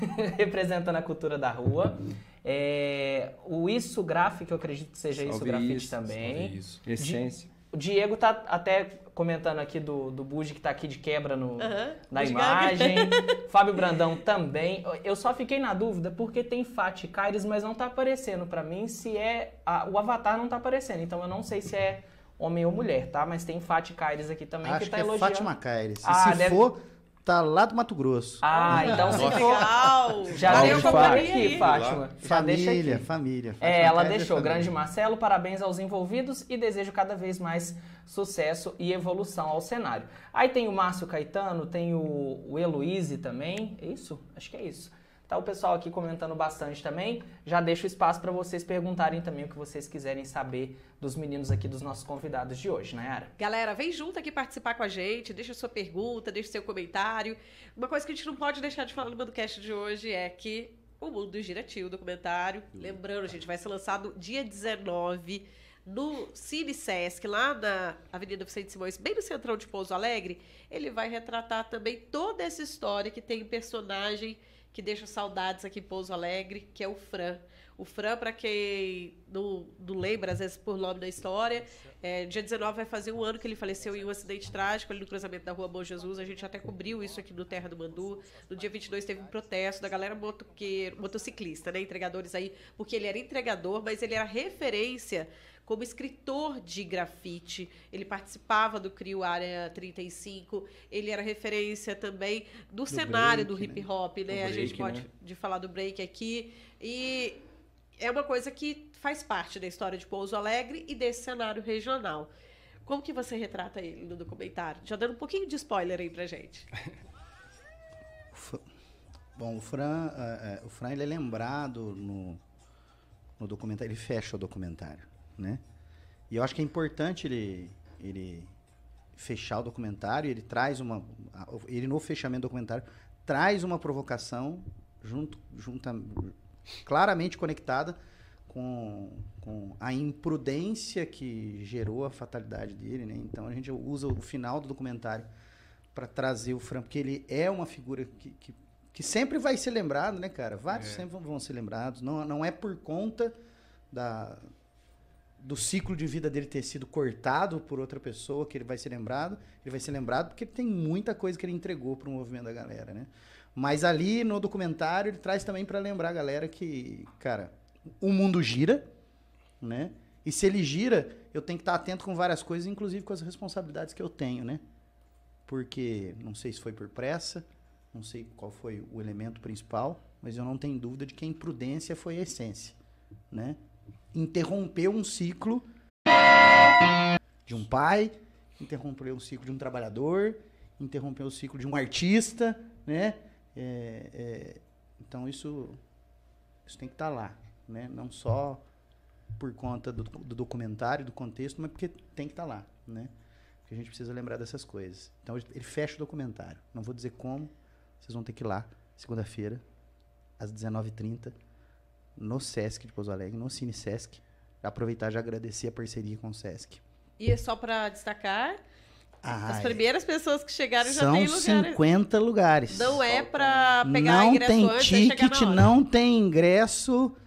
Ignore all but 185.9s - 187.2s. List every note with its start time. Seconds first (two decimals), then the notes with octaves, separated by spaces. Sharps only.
186.07 C#4 D#4 F5 B5
186.81 F3 F4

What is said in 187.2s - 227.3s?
de um pai, interrompeu um ciclo de um trabalhador, interrompeu o ciclo de um artista, né? É, é, então isso, isso tem que estar lá, né? Não só por conta do, do documentário, do contexto, mas porque tem que estar lá, né? Porque a gente precisa lembrar dessas coisas. Então ele fecha o documentário. Não vou dizer como, vocês vão ter que ir lá, segunda-feira, às 19h30, no Sesc de Pouso Alegre, no Cine Sesc. Aproveitar e já agradecer a parceria com o Sesc. E é só pra destacar, as Ai, primeiras pessoas que chegaram já são tem lugar. 50 lugares. Não é pra pegar não ingresso tem antes chegar ticket, não tem ingresso.